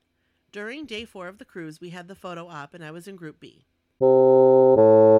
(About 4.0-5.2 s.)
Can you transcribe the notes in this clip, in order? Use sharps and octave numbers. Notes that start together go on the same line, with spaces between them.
C3
A2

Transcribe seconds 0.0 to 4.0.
During day four of the cruise, we had the photo op, and I was in Group B.